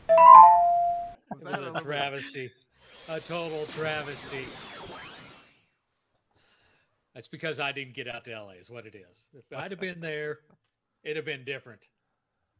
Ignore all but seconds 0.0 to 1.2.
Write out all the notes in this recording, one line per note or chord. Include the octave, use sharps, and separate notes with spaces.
E5
B5
C6
A5
F5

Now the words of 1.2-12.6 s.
Was It was that a travesty, a total travesty. That's because I didn't get out to LA. Is what it is. If I'd have been there, it'd have been different.